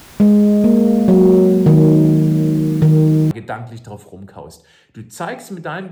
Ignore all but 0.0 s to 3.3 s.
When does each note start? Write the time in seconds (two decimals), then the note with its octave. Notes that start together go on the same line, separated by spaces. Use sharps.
0.20 G#3
0.64 A#3
1.08 F#3
1.66 D#3
2.82 D#3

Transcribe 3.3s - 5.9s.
gedanklich drauf rumkaust. Du zeigst mit deinem